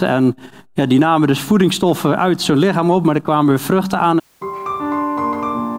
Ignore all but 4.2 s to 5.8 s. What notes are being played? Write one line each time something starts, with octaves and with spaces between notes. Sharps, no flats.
G3 C6
D6
D4
C6
A#3 C6
C6
D6
A#2